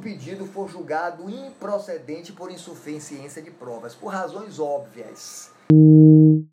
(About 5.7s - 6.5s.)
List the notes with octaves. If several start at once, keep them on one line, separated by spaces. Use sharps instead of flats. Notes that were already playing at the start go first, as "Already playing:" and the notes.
Already playing: D#3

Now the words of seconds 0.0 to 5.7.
pedido for julgado improcedente por insuficiência de provas, por razões óbvias,